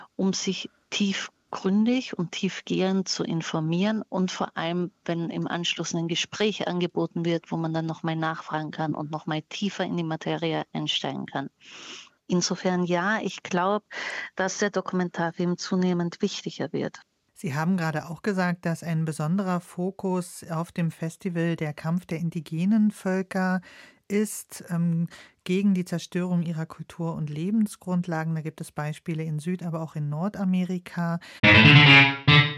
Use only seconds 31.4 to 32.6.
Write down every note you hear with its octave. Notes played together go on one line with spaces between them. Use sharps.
G#2
A2
D3
D3
C#3
D3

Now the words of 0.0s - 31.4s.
um sich tiefgründig und tiefgehend zu informieren und vor allem, wenn im Anschluss ein Gespräch angeboten wird, wo man dann nochmal nachfragen kann und nochmal tiefer in die Materie einsteigen kann. Insofern ja, ich glaube, dass der Dokumentarfilm zunehmend wichtiger wird. Sie haben gerade auch gesagt, dass ein besonderer Fokus auf dem Festival der Kampf der indigenen Völker ist ähm, gegen die Zerstörung ihrer Kultur und Lebensgrundlagen. Da gibt es Beispiele in Süd, aber auch in Nordamerika.